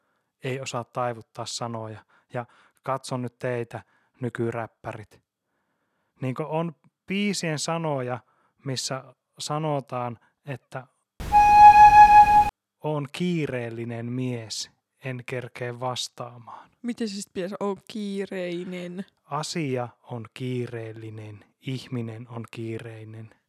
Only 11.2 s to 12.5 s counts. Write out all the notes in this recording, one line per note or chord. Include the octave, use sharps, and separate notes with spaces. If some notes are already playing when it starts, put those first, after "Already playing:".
G#5